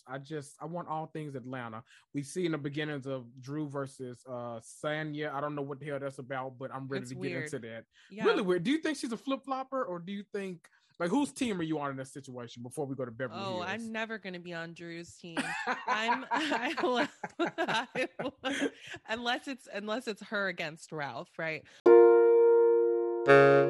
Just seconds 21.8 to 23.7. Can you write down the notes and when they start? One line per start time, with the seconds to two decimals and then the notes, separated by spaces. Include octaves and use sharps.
21.86 F4 A#4
23.28 C#3